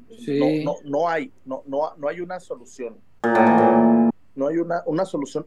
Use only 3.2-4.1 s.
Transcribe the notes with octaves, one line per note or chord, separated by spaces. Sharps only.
A#2
A2
E3
A#2